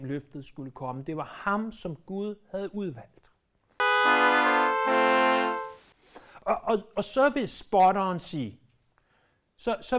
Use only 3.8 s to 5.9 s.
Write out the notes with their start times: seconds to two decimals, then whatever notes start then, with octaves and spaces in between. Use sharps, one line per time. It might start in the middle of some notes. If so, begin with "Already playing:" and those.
Already playing: G#4 B4
4.04 B3 D4 F4
4.45 A4 C5
4.87 A3 C4 F4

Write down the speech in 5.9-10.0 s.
Og, og, og så vil spotteren sige, så, så